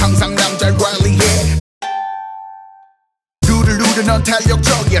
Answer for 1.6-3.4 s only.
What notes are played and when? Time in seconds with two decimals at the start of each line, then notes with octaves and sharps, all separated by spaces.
1.82 G5 A5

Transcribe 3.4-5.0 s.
누를 누르 넌 탄력적이야.